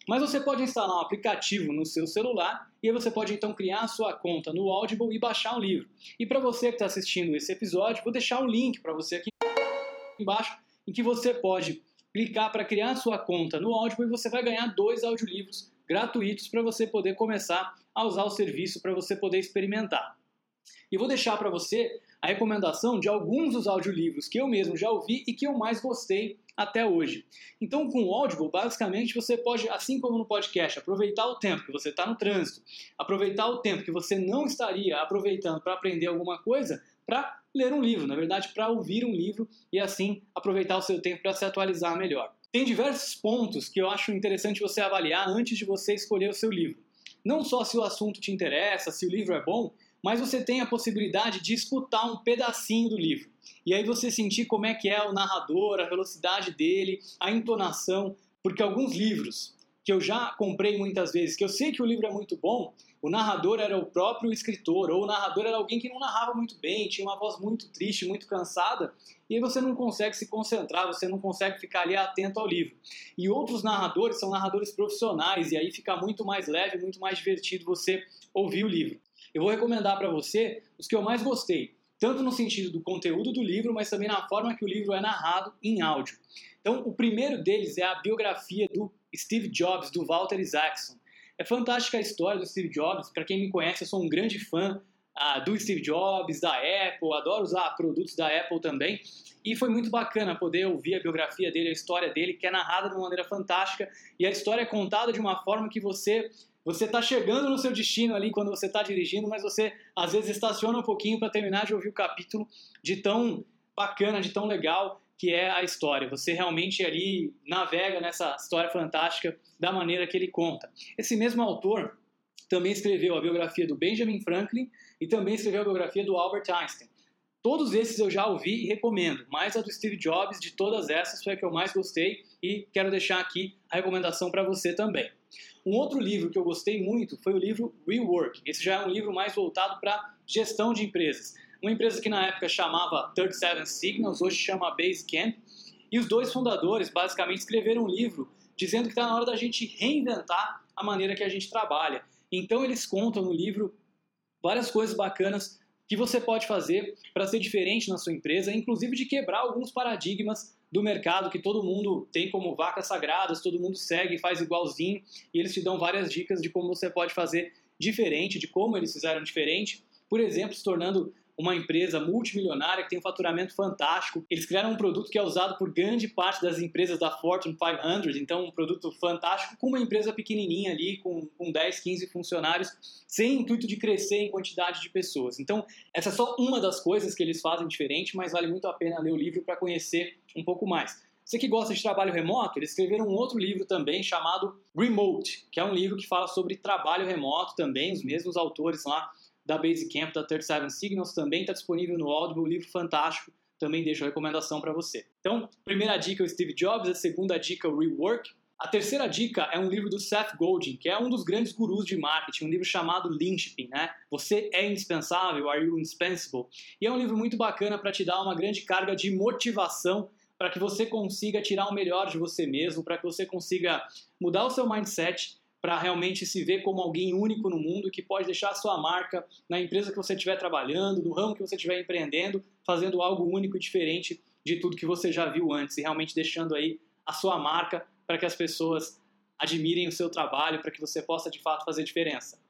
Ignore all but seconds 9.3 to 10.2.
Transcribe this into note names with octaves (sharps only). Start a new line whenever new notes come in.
A#4
C#5